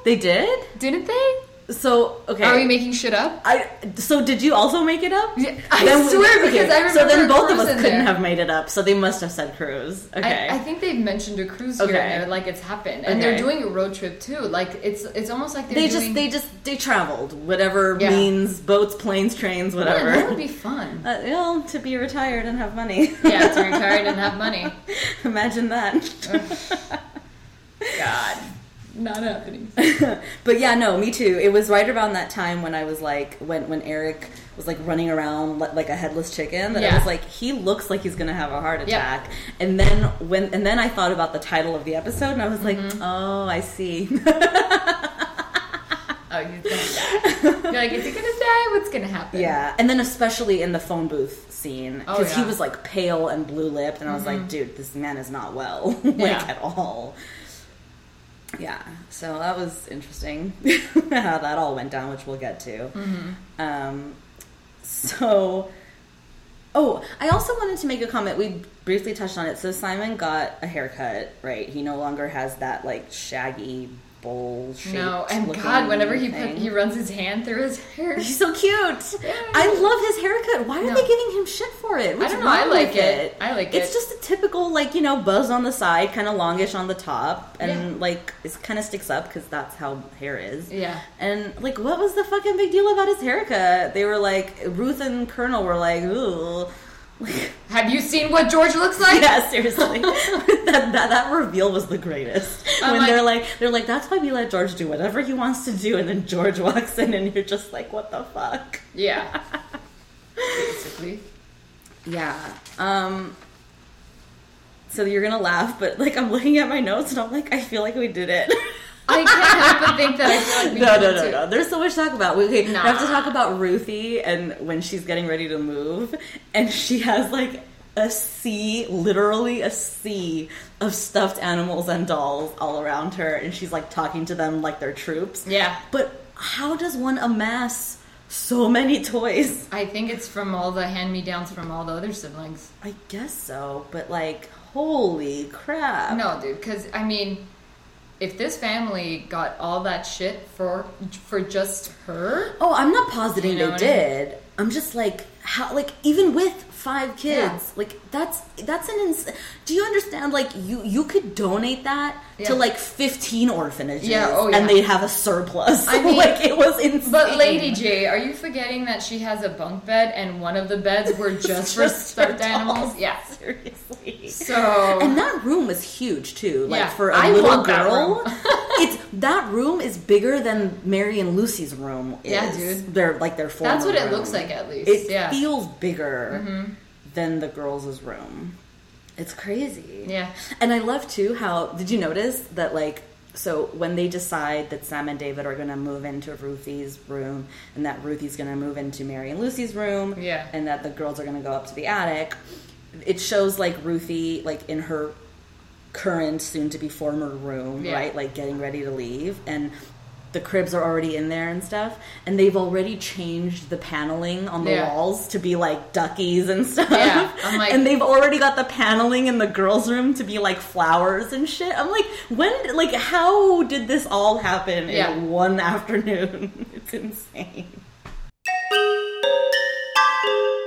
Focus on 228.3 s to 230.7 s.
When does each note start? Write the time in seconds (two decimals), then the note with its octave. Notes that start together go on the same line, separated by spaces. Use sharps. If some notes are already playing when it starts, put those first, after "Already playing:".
228.46 F#5 A#6 E7
228.71 G#4 D#6 G6 E7 F#7 G7
229.23 C5 C#5 A#5
229.53 A6 A#6 F#7 G7
229.96 A5 C6 D6 G6 G#6 B6
230.23 G#4 C5